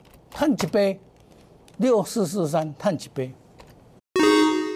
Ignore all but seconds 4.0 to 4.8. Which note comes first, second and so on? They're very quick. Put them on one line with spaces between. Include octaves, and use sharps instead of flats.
F#4 D#4 G#4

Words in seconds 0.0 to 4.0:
叹几倍？六四四三碳几杯，